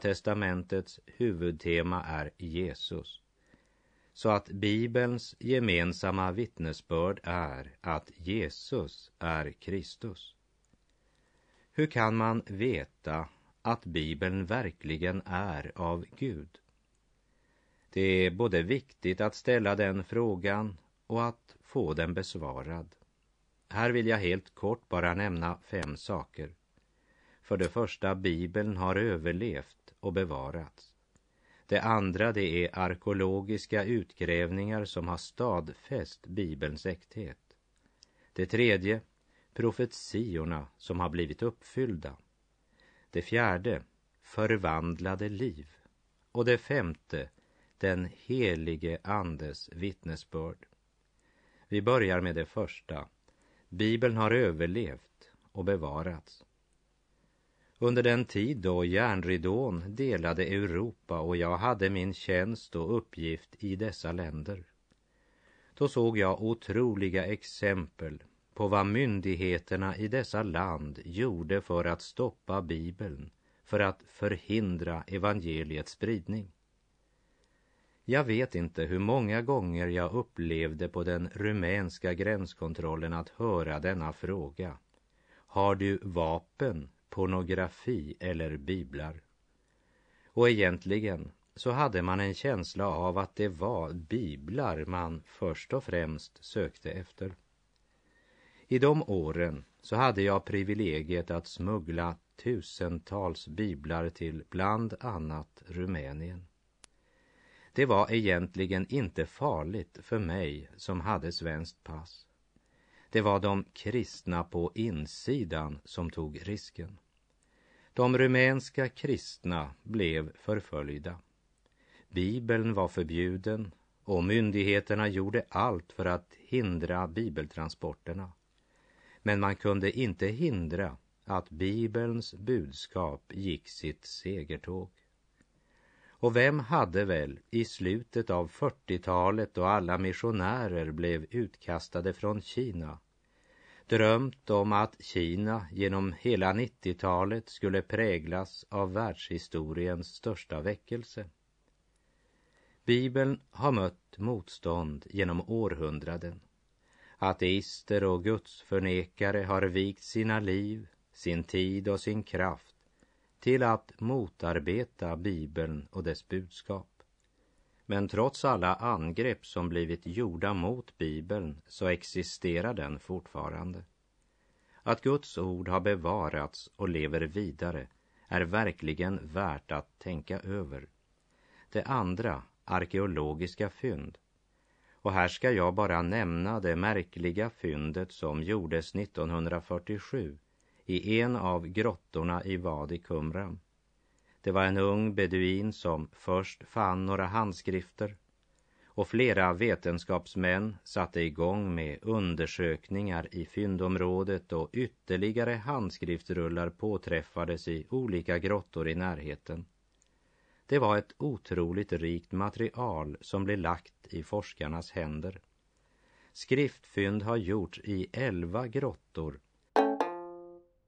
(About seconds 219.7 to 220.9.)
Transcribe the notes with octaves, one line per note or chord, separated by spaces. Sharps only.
A3 C#4 G5
F3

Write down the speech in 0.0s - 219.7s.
testamentets huvudtema är Jesus. Så att Bibelns gemensamma vittnesbörd är att Jesus är Kristus. Hur kan man veta att Bibeln verkligen är av Gud? Det är både viktigt att ställa den frågan och att få den besvarad. Här vill jag helt kort bara nämna fem saker. För det första, Bibeln har överlevt och bevarats. Det andra, det är arkeologiska utgrävningar som har stadfäst Bibelns äkthet. Det tredje, profetiorna som har blivit uppfyllda. Det fjärde, förvandlade liv. Och det femte, den helige Andes vittnesbörd. Vi börjar med det första. Bibeln har överlevt och bevarats. Under den tid då järnridån delade Europa och jag hade min tjänst och uppgift i dessa länder, då såg jag otroliga exempel på vad myndigheterna i dessa land gjorde för att stoppa Bibeln, för att förhindra evangeliets spridning. Jag vet inte hur många gånger jag upplevde på den rumänska gränskontrollen att höra denna fråga. Har du vapen, pornografi eller biblar? Och egentligen så hade man en känsla av att det var biblar man först och främst sökte efter. I de åren så hade jag privilegiet att smuggla tusentals biblar till bland annat Rumänien. Det var egentligen inte farligt för mig som hade svenskt pass. Det var de kristna på insidan som tog risken. De rumänska kristna blev förföljda. Bibeln var förbjuden och myndigheterna gjorde allt för att hindra bibeltransporterna. Men man kunde inte hindra att Bibelns budskap gick sitt segertåg. Och vem hade väl i slutet av 40-talet då alla missionärer blev utkastade från Kina drömt om att Kina genom hela 90-talet skulle präglas av världshistoriens största väckelse? Bibeln har mött motstånd genom århundraden. Ateister och gudsförnekare har vikt sina liv, sin tid och sin kraft till att motarbeta Bibeln och dess budskap. Men trots alla angrepp som blivit gjorda mot Bibeln så existerar den fortfarande. Att Guds ord har bevarats och lever vidare är verkligen värt att tänka över. Det andra, arkeologiska fynd. Och här ska jag bara nämna det märkliga fyndet som gjordes 1947 i en av grottorna i Wadi Kumran. Det var en ung beduin som först fann några handskrifter och flera vetenskapsmän satte igång med undersökningar i fyndområdet och ytterligare handskriftsrullar påträffades i olika grottor i närheten. Det var ett otroligt rikt material som blev lagt i forskarnas händer. Skriftfynd har gjorts i elva grottor